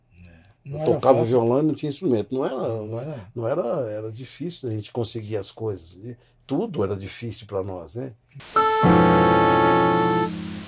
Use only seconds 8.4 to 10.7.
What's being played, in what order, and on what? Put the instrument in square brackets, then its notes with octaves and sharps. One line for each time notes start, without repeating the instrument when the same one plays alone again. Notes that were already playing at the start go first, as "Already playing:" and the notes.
[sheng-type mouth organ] A4 [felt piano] E6
[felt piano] F2 G#2 [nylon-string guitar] B2 E3 F3 [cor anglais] C#4